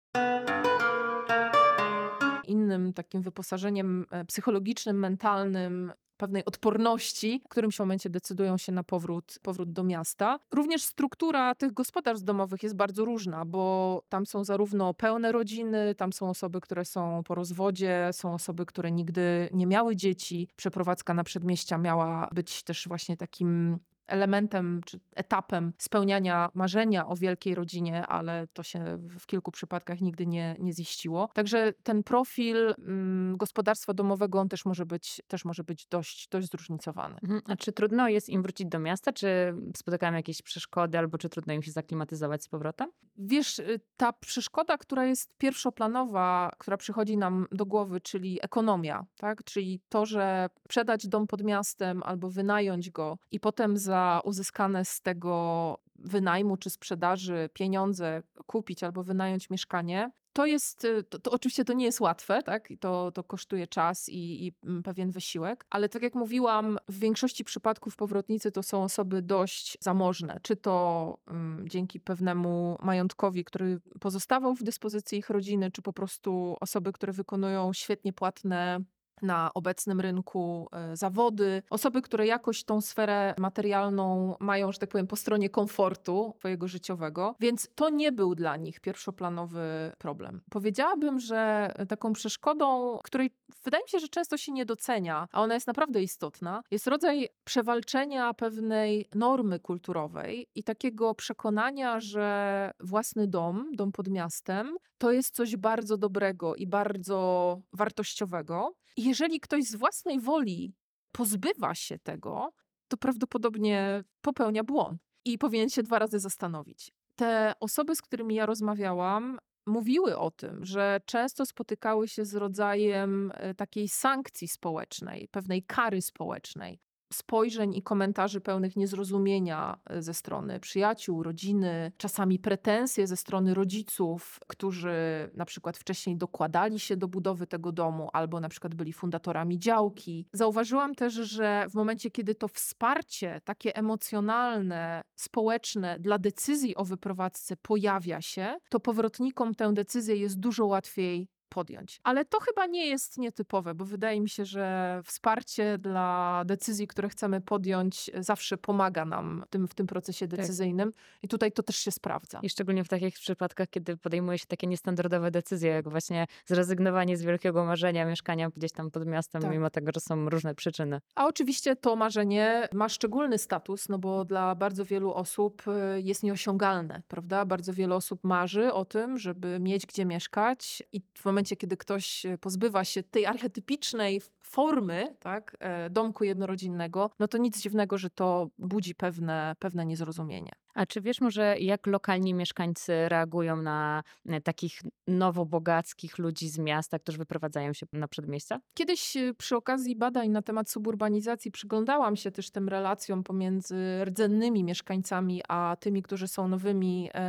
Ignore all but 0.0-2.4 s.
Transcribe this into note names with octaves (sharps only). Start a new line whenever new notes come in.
B3
G2
B4
A#3
A#3
D5
G#3
C#4